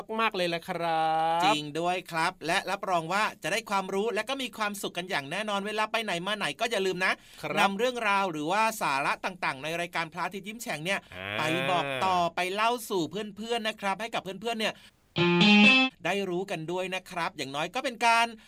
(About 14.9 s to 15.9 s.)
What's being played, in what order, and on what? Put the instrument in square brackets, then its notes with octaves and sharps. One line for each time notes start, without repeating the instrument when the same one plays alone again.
[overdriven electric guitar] F3
G#3
C4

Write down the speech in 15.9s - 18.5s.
ได้รู้กันด้วยนะครับ อย่างน้อยก็เป็นการ